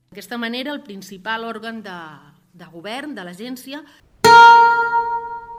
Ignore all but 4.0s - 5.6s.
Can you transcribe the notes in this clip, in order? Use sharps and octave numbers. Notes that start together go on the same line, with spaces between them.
A#4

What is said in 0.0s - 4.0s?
D'aquesta manera, el principal òrgan de, de govern, de l'agència,